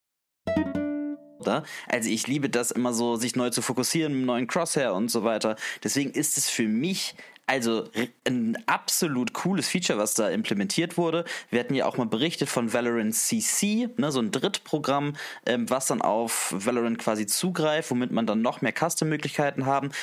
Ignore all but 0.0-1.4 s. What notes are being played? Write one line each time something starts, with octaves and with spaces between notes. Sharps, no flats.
E5
D#4
C#4
D4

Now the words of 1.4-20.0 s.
Ne? Also ich liebe das immer so, sich neu zu fokussieren mit neuen Crosshair und so weiter. Deswegen ist es für mich also ein absolut cooles Feature, was da implementiert wurde. Wir hatten ja auch mal berichtet von Valorant CC, ne, so ein Drittprogramm, ähm, was dann auf Valorant quasi zugreift, womit man dann noch mehr Custom-Möglichkeiten haben.